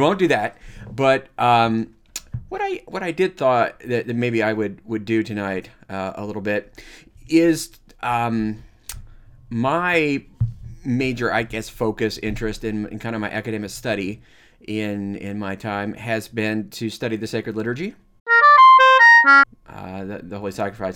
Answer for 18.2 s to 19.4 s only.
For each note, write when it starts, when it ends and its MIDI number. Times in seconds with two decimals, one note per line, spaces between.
18.29 18.41 70
18.42 18.55 74
18.57 18.75 84
18.79 18.99 72
19.00 19.19 82
19.26 19.42 61